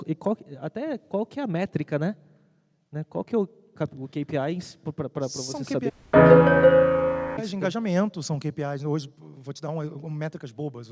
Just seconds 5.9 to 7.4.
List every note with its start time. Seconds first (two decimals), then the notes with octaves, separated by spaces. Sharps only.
6.13 E2 C#3 E3 D#5
6.30 B4
6.47 C#5
6.63 C5